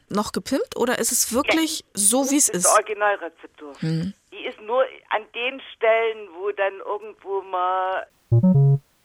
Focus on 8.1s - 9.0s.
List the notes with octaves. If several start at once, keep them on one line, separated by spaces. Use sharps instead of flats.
A#2
F#3
C#3